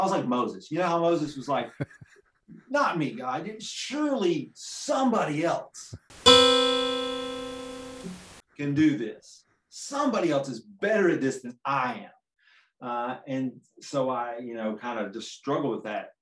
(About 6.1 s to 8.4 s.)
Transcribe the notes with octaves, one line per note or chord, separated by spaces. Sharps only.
C4 B4